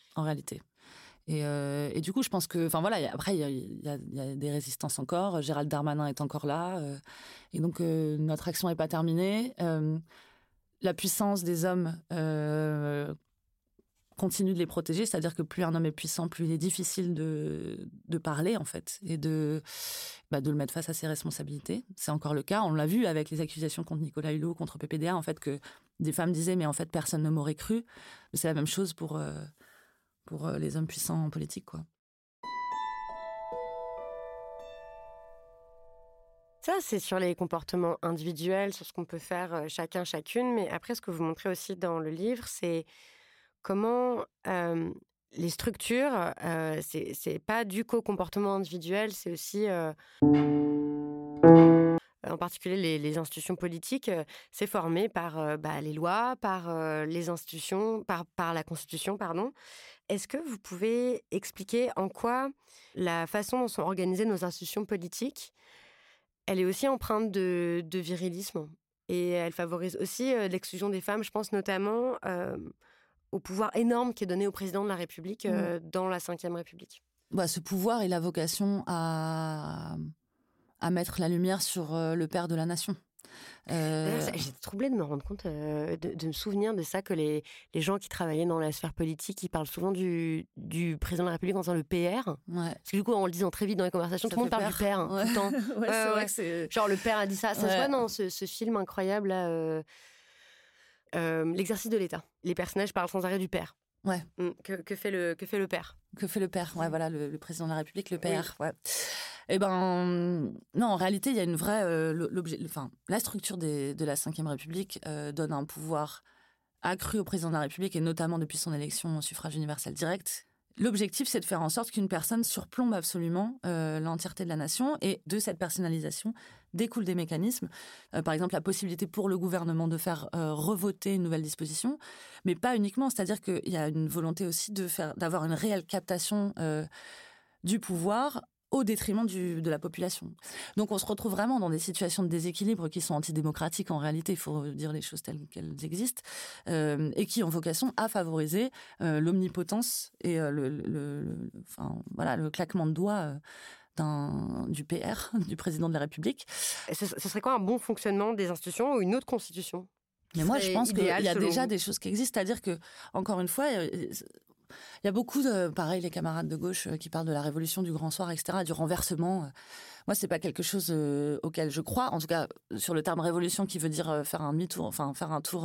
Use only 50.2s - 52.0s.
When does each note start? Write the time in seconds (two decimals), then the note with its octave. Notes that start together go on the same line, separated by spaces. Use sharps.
50.22 D3
51.43 E3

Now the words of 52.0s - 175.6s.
en particulier les, institutions politiques, euh, c'est formé par bah, les lois, par les institutions, par, par la Constitution, pardon. Est-ce que vous pouvez expliquer en quoi la façon dont sont organisées nos institutions politiques, elle est aussi empreinte de, de virilisme et elle favorise aussi l'exclusion des femmes, je pense notamment au pouvoir énorme qui est donné au président de la République euh, mmh. dans la Ve République. Bah, ce pouvoir et la vocation à, à mettre la lumière sur euh, le père de la nation. Euh... J'étais troublée de me rendre compte, euh, de, de, me souvenir de ça, que les, les gens qui travaillaient dans la sphère politique, ils parlent souvent du, du président de la République en disant le PR. Ouais. Parce que du coup, en le disant très vite dans les conversations, ça tout le monde parle du père hein, ouais. tout le temps. ouais, c'est vrai que c'est... Genre le père a dit ça. Ça se voit dans ce, ce film incroyable là. Euh euh, l'exercice de l'État. Les personnages parlent sans arrêt du père. Ouais. Mm. Que, que, fait le que fait le père Que fait le père? Ouais, voilà, le, le président de la République, le père. Oui. Ouais. Eh ben, non, en réalité, il y a une vraie euh, l'objet. Enfin, la structure des, de la Ve République euh, donne un pouvoir accru au président de la République et notamment depuis son élection au suffrage universel direct L'objectif, c'est de faire en sorte qu'une personne surplombe absolument euh, l'entièreté de la nation et de cette personnalisation découlent des mécanismes. Euh, par exemple, la possibilité pour le gouvernement de faire euh, revoter une nouvelle disposition, mais pas uniquement. C'est-à-dire qu'il y a une volonté aussi de faire, d'avoir une réelle captation euh, du pouvoir au détriment du, de la population. Donc on se retrouve vraiment dans des situations de déséquilibre qui sont antidémocratiques en réalité, il faut dire les choses telles qu'elles existent, euh, et qui ont vocation à favoriser euh, l'omnipotence et euh, le, le, le, enfin, voilà, le claquement de doigts du PR, du président de la République. Et ce, ce serait quoi un bon fonctionnement des institutions ou une autre constitution? Mais moi, je pense qu'il y a déjà vous? des choses qui existent, c'est-à-dire que, encore une fois, il y a beaucoup de, pareil, les camarades de gauche qui parlent de la révolution du grand soir, etc., du renversement. Moi, c'est pas quelque chose euh, auquel je crois. En tout cas, sur le terme révolution, qui veut dire euh, faire un demi-tour, enfin faire un tour